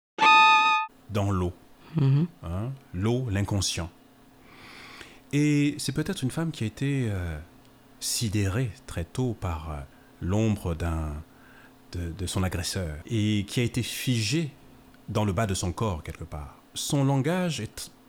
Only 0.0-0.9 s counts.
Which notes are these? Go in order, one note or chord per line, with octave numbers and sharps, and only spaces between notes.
A5 D#6